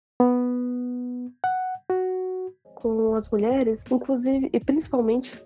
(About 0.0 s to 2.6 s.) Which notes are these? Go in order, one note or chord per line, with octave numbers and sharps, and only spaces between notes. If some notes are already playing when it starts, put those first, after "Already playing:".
B3
F#5
F#4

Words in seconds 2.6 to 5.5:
com as mulheres, inclusive, e principalmente,